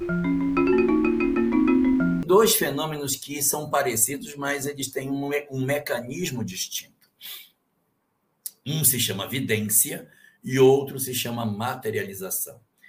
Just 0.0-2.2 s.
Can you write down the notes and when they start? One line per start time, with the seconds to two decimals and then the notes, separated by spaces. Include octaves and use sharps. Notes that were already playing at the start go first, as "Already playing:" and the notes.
Already playing: F4
0.09 F3
0.24 C#4
0.40 C#4
0.57 C#4 F4
0.67 F#4
0.73 A#3
0.78 F4
0.88 A#3 D#4
1.04 A#3 F4
1.20 C#4 F4
1.36 A#3 F4
1.52 C4 D#4
1.68 C4 F4
1.85 C4
2.00 F3